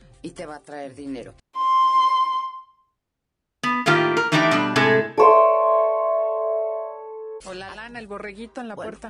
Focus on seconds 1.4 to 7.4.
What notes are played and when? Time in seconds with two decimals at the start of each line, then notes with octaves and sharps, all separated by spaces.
1.57 C6
3.63 B3
3.86 A2 D#3 A#3 F4 G4
4.17 A#4
4.32 E3 A3 D4 D#4 F4 G4
4.51 B2 G3 D4
4.76 A2 C3 G#3 A4
5.18 A4 C#5 D5 E5 C6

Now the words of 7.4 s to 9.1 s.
O la lana, el borreguito en la puerta.